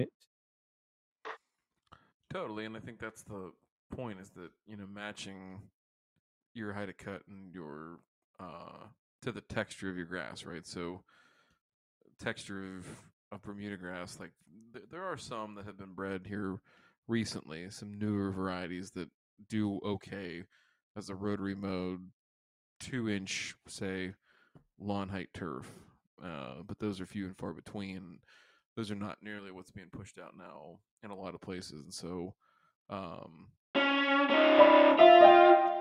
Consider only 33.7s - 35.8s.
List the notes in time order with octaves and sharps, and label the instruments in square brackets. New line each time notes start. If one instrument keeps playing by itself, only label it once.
[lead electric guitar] C#4
C#4 D#4
[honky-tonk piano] D5 B5
[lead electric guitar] F4 [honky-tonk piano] E5
[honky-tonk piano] D#5 G5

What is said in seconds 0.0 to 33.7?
it? Totally, and I think that's the point is that you know matching your height of cut and your uh to the texture of your grass, right? So texture of, of Bermuda grass, like th- there are some that have been bred here recently, some newer varieties that do okay as a rotary mode, two inch, say, lawn height turf. Uh, but those are few and far between. Those are not nearly what's being pushed out now in a lot of places, and so um,